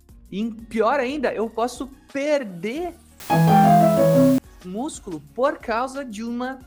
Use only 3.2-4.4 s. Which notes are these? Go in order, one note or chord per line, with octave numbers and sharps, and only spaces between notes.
E3 G#5
G#3 G5
E3 F5
E4 E5
E3 C#5
C3 C#5